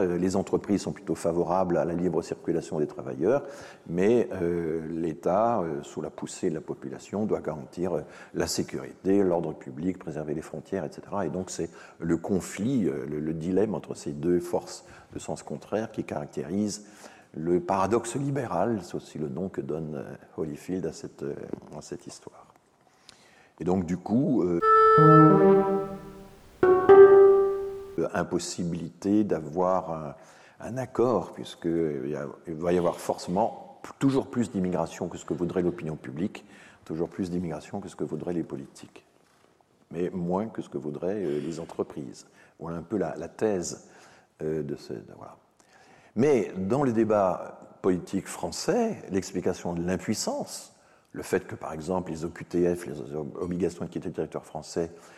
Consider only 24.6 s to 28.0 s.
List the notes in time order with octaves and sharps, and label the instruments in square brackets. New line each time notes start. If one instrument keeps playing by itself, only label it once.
[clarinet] A4
[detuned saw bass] D#3
G3
[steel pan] F#4
G4